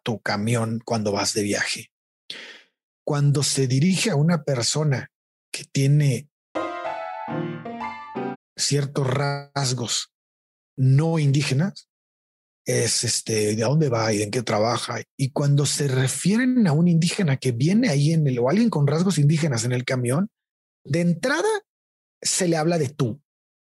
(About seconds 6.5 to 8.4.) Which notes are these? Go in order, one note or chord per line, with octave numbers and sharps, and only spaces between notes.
E4 F4 C5 D#5 F5
E5 F#5 G#5 A5 E6
A#2 D#3 F3
A#3
A5 B5 D6 C7
C#3 G3 B3 G4